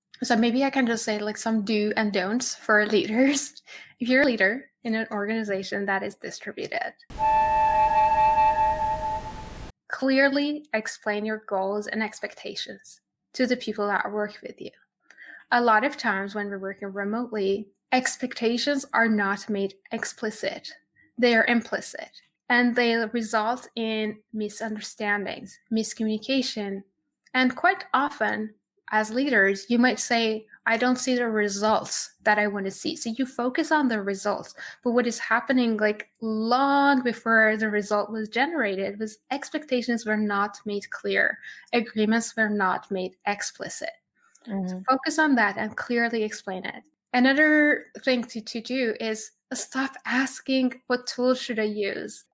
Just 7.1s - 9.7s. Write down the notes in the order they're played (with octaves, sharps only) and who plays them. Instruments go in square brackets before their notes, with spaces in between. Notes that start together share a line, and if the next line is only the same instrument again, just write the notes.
[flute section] D#5 G#5 A5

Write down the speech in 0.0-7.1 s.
So maybe I can just say like some do and don'ts for leaders. If you're a leader in an organization that is distributed,